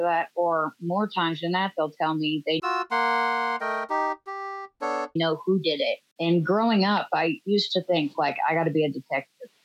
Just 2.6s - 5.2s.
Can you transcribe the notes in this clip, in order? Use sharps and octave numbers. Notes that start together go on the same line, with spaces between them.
F4 F#4 E6
A#3 F#5 C6
A3 A#4 D#5 G5
D#4 G4
G4
B3 D4 A4 C#5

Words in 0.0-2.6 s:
or that, or more times than that, they'll tell me they